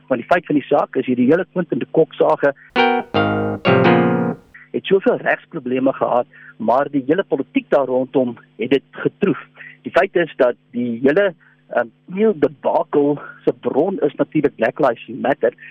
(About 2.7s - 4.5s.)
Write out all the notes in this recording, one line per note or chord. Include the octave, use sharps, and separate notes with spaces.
B3 F#4 A#4 G5
G#1 D#3 F5
A1 C3 F3 G3 C#5
A#2 C#3 F3 A#3 B3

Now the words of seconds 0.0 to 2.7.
Want die feit van die saak is hierdie hele punt in die koksage